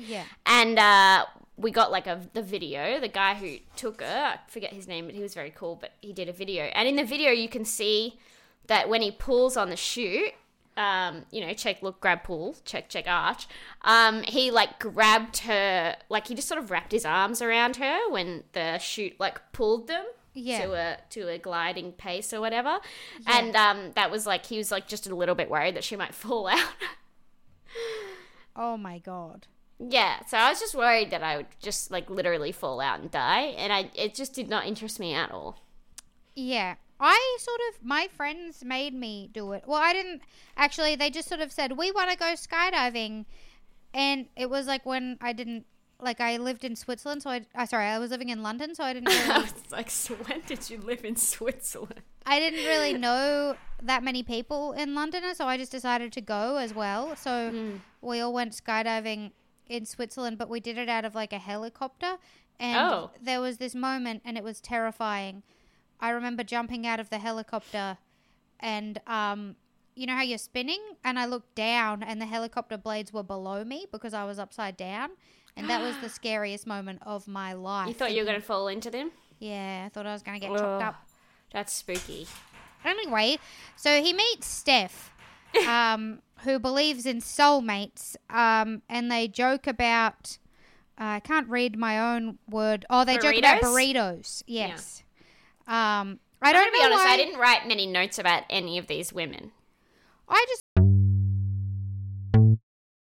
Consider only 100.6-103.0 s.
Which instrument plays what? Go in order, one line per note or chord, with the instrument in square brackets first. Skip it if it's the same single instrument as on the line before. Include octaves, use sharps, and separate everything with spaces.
[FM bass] F#2
G2
A2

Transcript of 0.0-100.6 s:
Yeah. And uh, we got like a the video. The guy who took her, I forget his name, but he was very cool. But he did a video, and in the video you can see that when he pulls on the chute, um, you know, check, look, grab, pull, check, check, arch. Um, he like grabbed her, like he just sort of wrapped his arms around her when the chute like pulled them. Yeah. To a to a gliding pace or whatever, and um, that was like he was like just a little bit worried that she might fall out. Oh my god. Yeah, so I was just worried that I would just like literally fall out and die, and I it just did not interest me at all. Yeah. I sort of, my friends made me do it. Well, I didn't actually, they just sort of said, we want to go skydiving. And it was like when I didn't, like, I lived in Switzerland, so I, uh, sorry, I was living in London, so I didn't I really, was like, so when did you live in Switzerland? I didn't really know that many people in London, so I just decided to go as well. So we all went skydiving in Switzerland, but we did it out of like a helicopter. And Oh. there was this moment, and it was terrifying. I remember jumping out of the helicopter, and um, you know how you're spinning, and I looked down, and the helicopter blades were below me because I was upside down, and that was the scariest moment of my life. You thought you were gonna fall into them? Yeah, I thought I was gonna get Ugh. chopped up. That's spooky. Anyway, so he meets Steph, um, who believes in soulmates, um, and they joke about. uh, I can't read my own word. Oh, they joke about burritos. Yes. Um, I I'm don't be honest. why. I didn't write many notes about any of these women. I just.